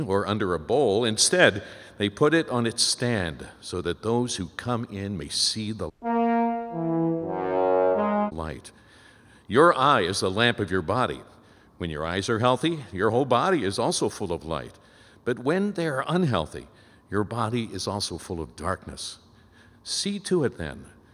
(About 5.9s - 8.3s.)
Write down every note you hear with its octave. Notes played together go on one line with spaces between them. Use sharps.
A#3
E3
F#2
G#3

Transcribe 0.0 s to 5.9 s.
or under a bowl. Instead, they put it on its stand so that those who come in may see the